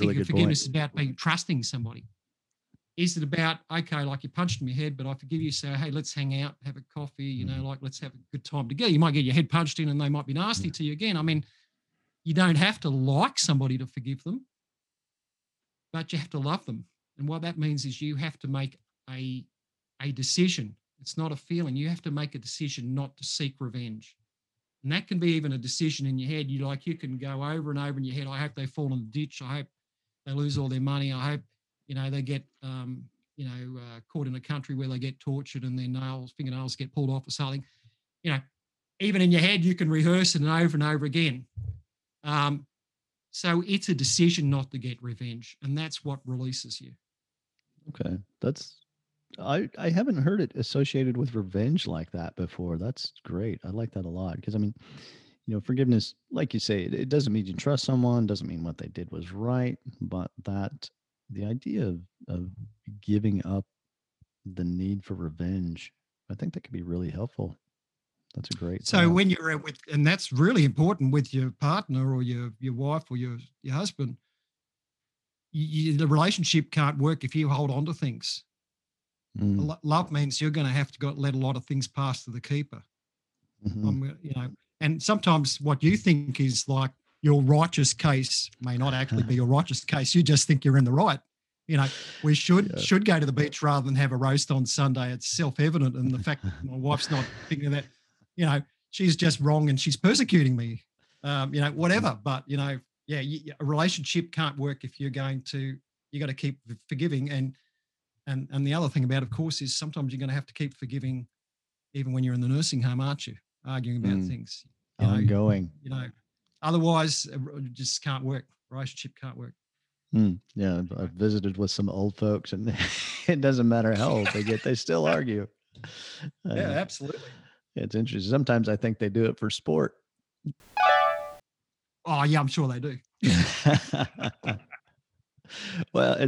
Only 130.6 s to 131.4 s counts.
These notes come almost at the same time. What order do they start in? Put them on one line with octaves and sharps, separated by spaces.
G#5 F#5 D6 E5 D5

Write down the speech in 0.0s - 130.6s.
really think forgiveness point. is about being trusting somebody. Is it about okay like you punched in your head but i forgive you so hey let's hang out have a coffee you mm-hmm. know like let's have a good time together. You might get your head punched in and they might be nasty to you again. I mean you don't have to like somebody to forgive them but you have to love them and what that means is you have to make a, a decision. It's not a feeling. You have to make a decision not to seek revenge. And that can be even a decision in your head. You like you can go over and over in your head. I hope they fall in the ditch. I hope they lose all their money. I hope you know they get um, you know uh, caught in a country where they get tortured and their nails fingernails get pulled off or something. You know, even in your head you can rehearse it and over and over again. Um, so it's a decision not to get revenge, and that's what releases you. Okay. That's I I haven't heard it associated with revenge like that before. That's great. I like that a lot because I mean, you know, forgiveness, like you say, it, it doesn't mean you trust someone, doesn't mean what they did was right, but that the idea of of giving up the need for revenge, I think that could be really helpful. That's a great. So when you're with, and that's really important with your partner or your your wife or your your husband you, the relationship can't work if you hold on to things. Mm. Love means you're going to have to go, let a lot of things pass to the keeper. Mm-hmm. Um, you know, and sometimes what you think is like your righteous case may not actually be your righteous case. You just think you're in the right. You know, we should yeah. should go to the beach rather than have a roast on Sunday. It's self evident, and the fact that my wife's not thinking that, you know, she's just wrong and she's persecuting me. Um, you know, whatever. But you know, yeah, you, a relationship can't work if you're going to you got to keep forgiving and and and the other thing about of course is sometimes you're going to have to keep forgiving even when you're in the nursing home aren't you arguing about mm. things you ongoing you know otherwise it just can't work relationship can't work mm. yeah I've visited with some old folks and it doesn't matter how old they get they still argue yeah, absolutely. It's interesting. Sometimes I think they do it for sport.